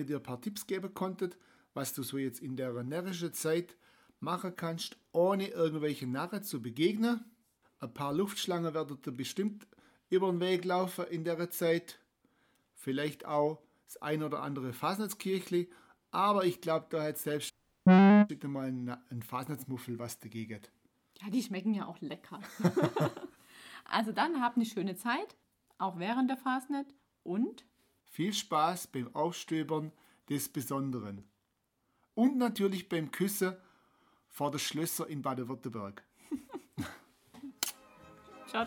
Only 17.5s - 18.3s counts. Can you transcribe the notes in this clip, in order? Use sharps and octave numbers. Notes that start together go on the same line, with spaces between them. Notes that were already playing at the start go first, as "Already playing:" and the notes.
F#3
G3
G#3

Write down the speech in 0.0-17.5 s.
wir dir ein paar Tipps geben konnten, was du so jetzt in der närrischen Zeit machen kannst, ohne irgendwelche Narren zu begegnen. Ein paar Luftschlangen werden dir bestimmt über den Weg laufen in der Zeit. Vielleicht auch das ein oder andere Fasnetzkirchli. Aber ich glaube, da hat selbst